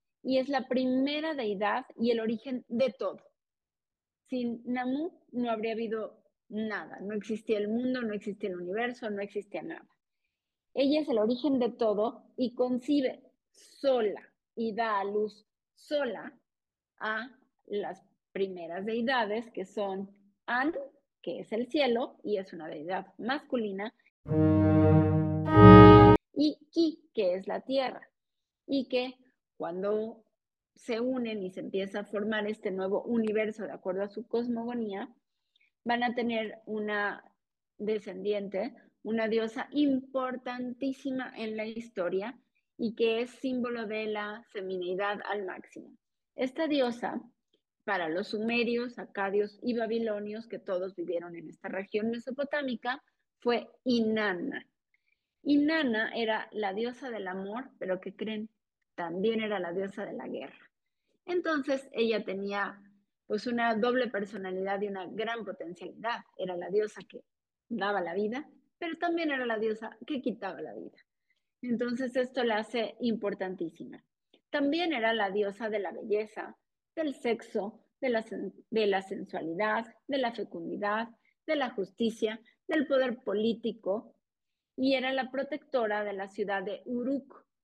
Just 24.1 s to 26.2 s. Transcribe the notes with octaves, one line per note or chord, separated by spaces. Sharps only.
G2 D#3
B1 A2 F#3 D#4 G#4